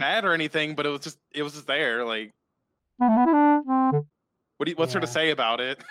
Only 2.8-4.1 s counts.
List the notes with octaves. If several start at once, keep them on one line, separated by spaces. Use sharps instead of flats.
B3
A3
B3
E4
D4
C4
D3